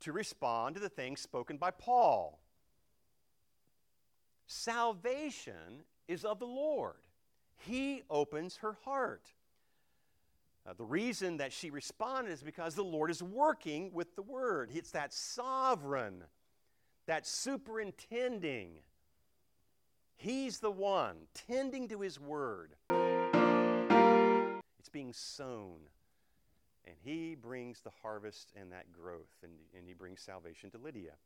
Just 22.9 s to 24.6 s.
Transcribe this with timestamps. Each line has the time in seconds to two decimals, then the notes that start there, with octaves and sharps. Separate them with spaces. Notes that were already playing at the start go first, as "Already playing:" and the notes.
Already playing: F3 C4 A#4
23.33 F3 A#3 D4
23.90 G3 A#3 F4 A#4